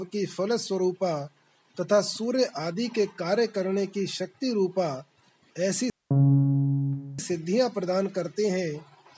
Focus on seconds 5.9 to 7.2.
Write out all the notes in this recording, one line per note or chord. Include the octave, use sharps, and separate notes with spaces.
C#3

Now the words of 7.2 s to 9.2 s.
सिद्धियाँ प्रदान करते हैं